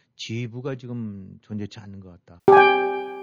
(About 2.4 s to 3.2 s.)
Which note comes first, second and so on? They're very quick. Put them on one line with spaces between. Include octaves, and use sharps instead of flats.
G4 G#5 G5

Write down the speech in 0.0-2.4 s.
지휘부가 지금 존재치 않는 것 같다.